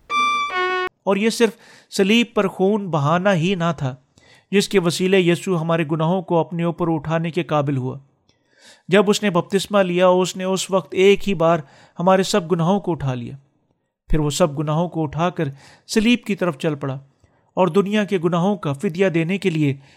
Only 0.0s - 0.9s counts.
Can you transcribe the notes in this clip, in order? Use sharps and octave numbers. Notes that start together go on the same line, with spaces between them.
D6
F#4